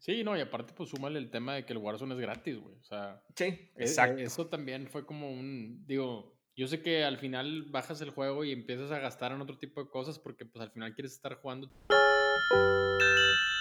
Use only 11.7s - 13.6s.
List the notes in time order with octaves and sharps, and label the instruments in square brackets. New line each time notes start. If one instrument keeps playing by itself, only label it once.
[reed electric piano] G#4 C#5 G#5 [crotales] E6 F6 A6
[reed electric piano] F#2 G4 B4
[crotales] G6 A6 E7
F#7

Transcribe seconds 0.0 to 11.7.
Sí, no, y aparte pues súmale el tema de que el Warzone es gratis, güey. O sea, sí, e, e, exacto. Eso también fue como un, digo, yo sé que al final bajas el juego y empiezas a gastar en otro tipo de cosas porque pues al final quieres estar jugando